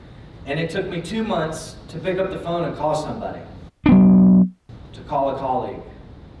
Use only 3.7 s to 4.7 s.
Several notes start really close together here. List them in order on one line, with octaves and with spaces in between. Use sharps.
D4 B3 F#3